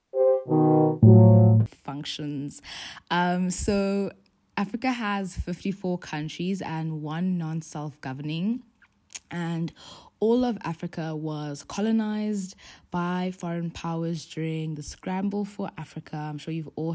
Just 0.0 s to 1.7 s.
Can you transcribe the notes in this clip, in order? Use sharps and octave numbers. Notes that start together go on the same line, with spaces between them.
G4 C5
B2 D#3
A2 F3 F#3